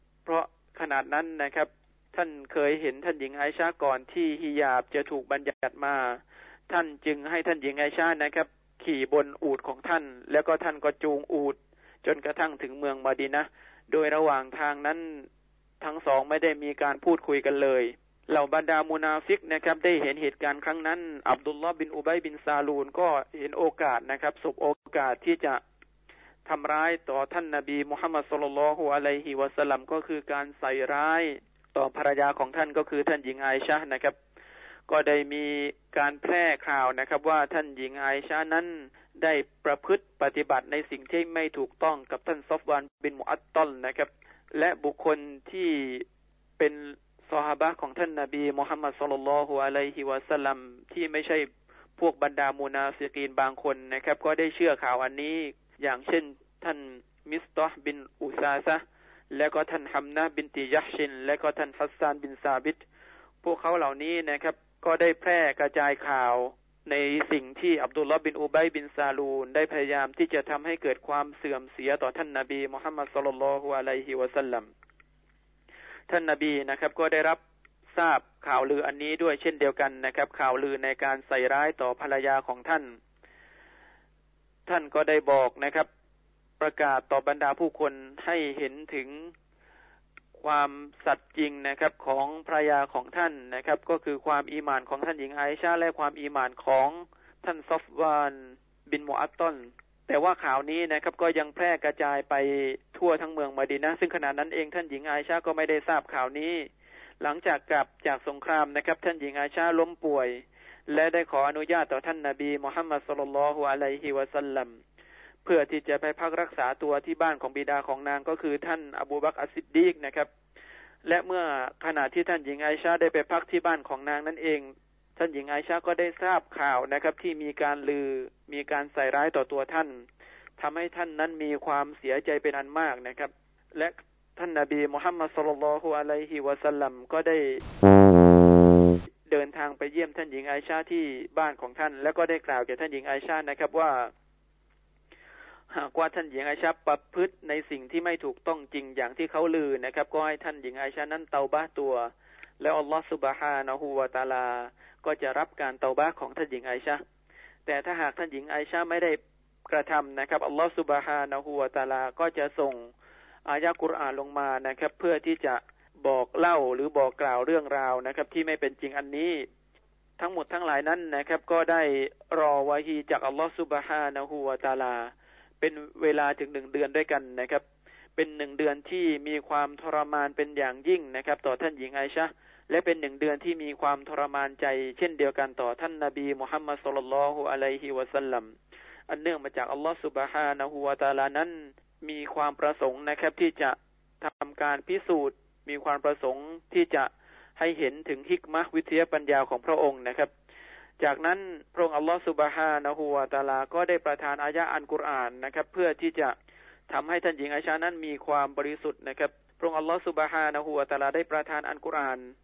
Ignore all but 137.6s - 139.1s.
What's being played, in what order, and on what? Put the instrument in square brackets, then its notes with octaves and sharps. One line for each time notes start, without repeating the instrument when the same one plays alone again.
[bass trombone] G2
F2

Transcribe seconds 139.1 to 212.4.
เดินทางไปเยี่ยมท่านหญิงไอชาที่บ้านของท่าน แล้วก็ได้กล่าวแก่ท่านหญิงไอชานะครับว่าหากว่าท่านหญิงไอชาประพฤติในสิ่งที่ไม่ถูกต้องจริงอย่างที่เขาลือนะครับ ก็ให้ท่านหญิงไอชานั้นเตาบ้าตัวแล้วอัลลอฮฺสุบฮานะฮูวาตาลาก็จะรับการเตาบ้าของท่านหญิงไอชาแต่ถ้าหากท่านหญิงไอชาไม่ได้กระทำนะครับอัลลอฮฺสุบฮานะฮูวาตาลาก็จะส่งอายะกุรอานลงมานะครับ เพื่อที่จะบอกเล่าหรือบอกกล่าวเรื่องราวนะครับ ที่ไม่เป็นจริงอันนี้ทั้งหมดทั้งหลายนั้นนะครับ ก็ได้รอวาฮีจากอัลลอฮฺสุบฮานะฮูวาตาลาเป็นเวลาถึงหนึ่งเดือนด้วยกันนะครับเป็นหนึ่งเดือนที่มีความทรมานเป็นอย่างยิ่งนะครับ ต่อท่านหญิงไอชาและเป็นหนึ่งเดือนที่มีความทรมานใจเช่นเดียวกันต่อท่านนาบีมุฮัมมัดสุลลัลฮุอะลัยฮิวะสัลลัมอันเนื่องมาจากอัลลอฮฺสุบฮานะฮูวาตาลานั้นมีความประสงค์นะครับที่จะทำการพิสูจน์มีความประสงค์ที่จะ ให้เห็นถึงحكمةวิทยาปัญญาของพระองค์นะครับ จากนั้น พระองค์อัลลอฮฺسبحانه وتعالى ก็ได้ประทานอายะอันกุรอานนะครับ เพื่อที่จะ ทำให้ท่านหญิงไอชานั้นมีความบริสุทธิ์นะครับพระองค์อัลลอฮฺسبحانه وتعالىได้ประทานอันกุรอาน